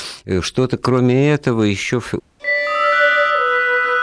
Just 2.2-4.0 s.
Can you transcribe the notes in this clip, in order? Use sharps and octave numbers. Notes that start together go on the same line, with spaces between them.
D5 B6
D#6
E6
F6
F#6
B4
F#6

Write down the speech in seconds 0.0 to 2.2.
э, что-то кроме этого еще